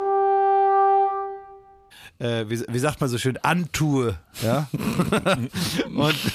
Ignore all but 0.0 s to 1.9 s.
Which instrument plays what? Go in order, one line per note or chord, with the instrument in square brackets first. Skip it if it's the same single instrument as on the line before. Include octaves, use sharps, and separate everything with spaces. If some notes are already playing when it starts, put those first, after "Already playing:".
Already playing: [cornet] G4